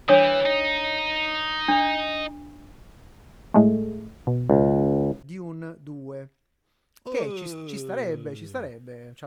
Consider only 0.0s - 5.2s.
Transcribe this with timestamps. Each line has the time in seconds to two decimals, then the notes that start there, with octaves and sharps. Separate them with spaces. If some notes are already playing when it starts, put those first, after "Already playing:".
0.09 E3 D4 C#5 D#6
0.46 D#4
1.68 D4
3.54 A2 G#3 A3
4.27 B2
4.50 C#2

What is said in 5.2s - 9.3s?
Dune 2. Che ci, ci starebbe, ci starebbe, c'ha